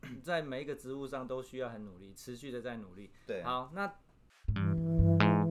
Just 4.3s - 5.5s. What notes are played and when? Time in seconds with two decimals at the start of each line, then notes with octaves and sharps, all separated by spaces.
4.48 G#2
4.56 G2 E3
4.78 G2
4.99 G2
5.20 G#2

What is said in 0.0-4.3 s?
在每一个职务上都需要很努力，持续的在努力。对，好，那